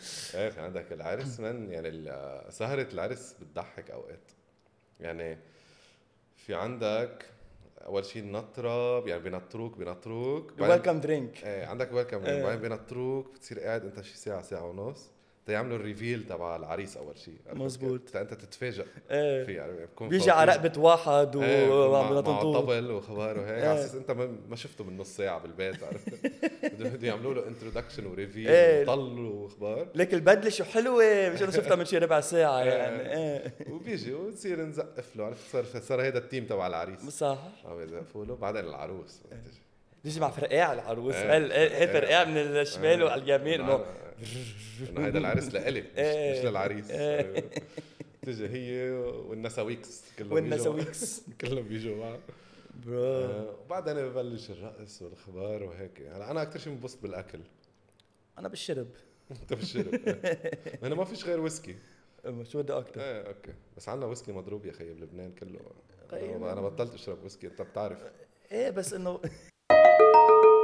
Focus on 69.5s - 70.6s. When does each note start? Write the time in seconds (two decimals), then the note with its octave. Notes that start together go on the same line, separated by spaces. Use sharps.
69.70 D#5 F5
69.85 F5
70.00 A4
70.14 A#5
70.28 A4
70.43 A4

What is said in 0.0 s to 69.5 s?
إيه عندك العرس من؟ يعني سهرة العرس بتضحك أوقات. يعني في عندك أول شيء النطرة يعني بينطروك بينطروك welcome drink إيه عندك welcome إيه. بعدين بينطروك بتصير قاعد أنت شي ساعة ساعة ونص. تيعملوا ال reveal تبع العريس أول شيء عرفت مزبوط. أنت تتفاجئ إيه في يعني بيجي على. رقبة واحد إيه وعم بينططوه طبل وخبار وهيك إيه. على أساس أنت ما شفته من نص ساعة بالبيت عرفت بده يعملوا له انتروداكشن وريفيل إيه. وطل واخبار لك البدلة شو حلوة مش أنا شفتها من شي ربع ساعة إيه. يعني إيه وبيجي وتصير نزقف له عرفت صار صار هيدا التيم تبع العريس صح عم يزقفوا له بعدين العروس بتجي. بيجي مع فرقاع العروس. إيه. هل هي فرقاع من الشمال إيه. وعلى اليمين إنه إنه هيدا العرس لإلي مش. مش للعريس. تجي هي والنساويكس كلهم والنساويكس. كلهم بيجوا معها bro آه، وبعدين ببلش الرقص والخبار وهيك. هلا أنا أكثر شيء بنبسط بالأكل. أنا بالشرب. أنت بالشرب. هنا ما فيش غير ويسكي. شو بدي أكثر إيه okay. بس عندنا ويسكي مضروب يا خيي بلبنان كله. أنا بطلت أشرب ويسكي أنت بتعرف. إيه بس انه